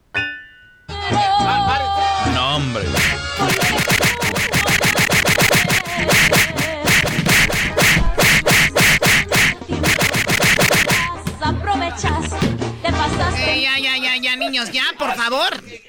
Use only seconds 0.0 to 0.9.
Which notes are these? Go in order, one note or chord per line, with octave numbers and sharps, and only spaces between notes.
F#6 A6 D#7 F7